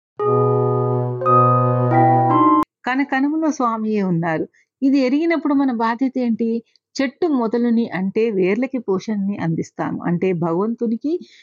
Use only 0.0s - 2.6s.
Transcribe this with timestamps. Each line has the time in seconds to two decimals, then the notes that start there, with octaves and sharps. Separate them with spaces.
0.20 B2 G#4
1.21 B2 C5 D#6
1.91 E4 G5 B6
2.30 D4 D#4 C6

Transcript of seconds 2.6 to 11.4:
కనకనుములో స్వామియే ఉన్నారు. ఇది ఎరిగినప్పుడు మన బాధ్యత ఏంటి? చెట్టు మొదలుని అంటే వేర్లకి పోషణని అందిస్తాము. అంటే భగవంతునికి